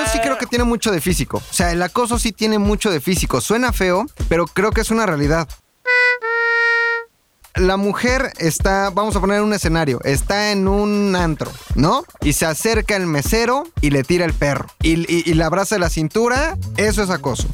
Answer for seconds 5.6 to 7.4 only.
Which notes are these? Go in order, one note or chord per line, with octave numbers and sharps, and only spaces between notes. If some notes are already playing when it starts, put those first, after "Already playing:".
B4
A#4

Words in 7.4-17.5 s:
La mujer está, vamos a poner un escenario, está en un antro, ¿no? Y se acerca el mesero y le tira el perro. Y, y, y le abraza la cintura, eso es acoso.